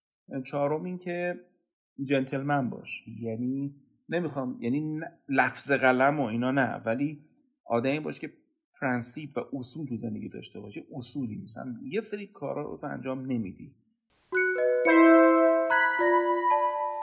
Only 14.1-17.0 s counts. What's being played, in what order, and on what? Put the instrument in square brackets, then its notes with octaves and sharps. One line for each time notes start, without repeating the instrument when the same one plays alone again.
[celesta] F#4 F#6 C#7
B4 D#5
[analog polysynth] E4 C5 E5 [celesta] C#7
[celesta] A#5 F#6 G#6 [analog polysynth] B5
[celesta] F4 D5 A#6
D5 A5